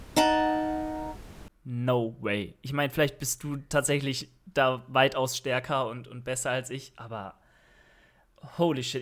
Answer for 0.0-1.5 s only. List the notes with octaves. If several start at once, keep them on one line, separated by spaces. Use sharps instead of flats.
D#4 A#4 F#5 A5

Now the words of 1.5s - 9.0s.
no way. Ich meine, vielleicht bist du tatsächlich da weitaus stärker und, und besser als ich, aber holy shit.